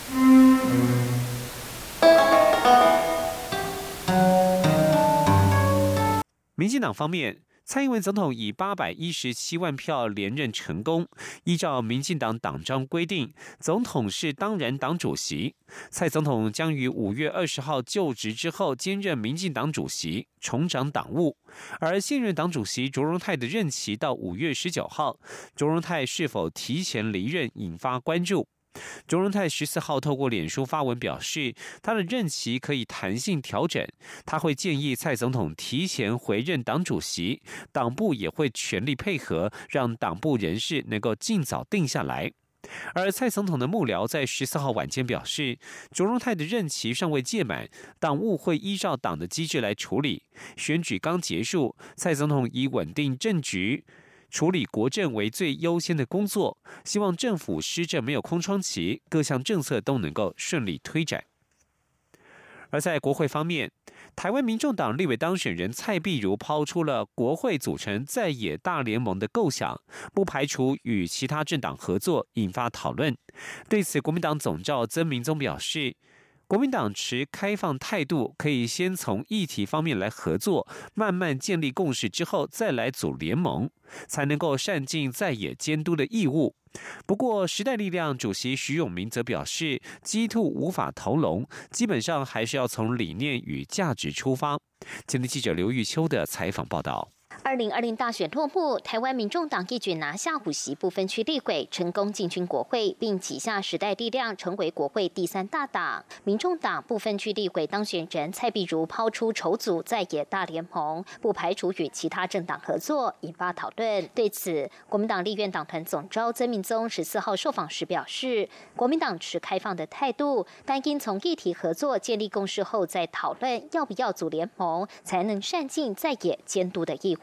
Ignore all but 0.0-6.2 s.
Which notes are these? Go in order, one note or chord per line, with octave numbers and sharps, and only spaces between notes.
C4
B2
E4
C#4
D#3
A#4
B3
E3
G4
F#3
D#3
D4
G2
C#5
A4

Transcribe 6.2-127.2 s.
民进党方面。蔡英文总统以八百一十七万票连任成功。依照民进党党章规定，总统是当然党主席。蔡总统将于五月二十号就职之后兼任民进党主席，重掌党务。而现任党主席卓荣泰的任期到五月十九号，卓荣泰是否提前离任引发关注。卓荣泰十四号透过脸书发文表示，他的任期可以弹性调整，他会建议蔡总统提前回任党主席，党部也会全力配合，让党部人事能够尽早定下来。而蔡总统的幕僚在十四号晚间表示，卓荣泰的任期尚未届满，党务会依照党的机制来处理。选举刚结束，蔡总统以稳定政局。处理国政为最优先的工作，希望政府施政没有空窗期，各项政策都能够顺利推展。而在国会方面，台湾民众党立委当选人蔡碧如抛出了国会组成在野大联盟的构想，不排除与其他政党合作，引发讨论。对此，国民党总召曾明宗表示。国民党持开放态度，可以先从议题方面来合作，慢慢建立共识之后，再来组联盟，才能够善尽在野监督的义务。不过，时代力量主席徐永明则表示，鸡兔无法同笼，基本上还是要从理念与价值出发。今天记者刘玉秋的采访报道。二零二零大选落幕，台湾民众党一举拿下五席不分区立委，成功进军国会，并挤下时代力量，成为国会第三大党。民众党不分区立委当选人蔡碧如抛出筹组在野大联盟，不排除与其他政党合作，引发讨论。对此，国民党立院党团总召曾明宗十四号受访时表示，国民党持开放的态度，但应从议题合作建立共识后再讨论要不要组联盟，才能善尽在野监督的义务。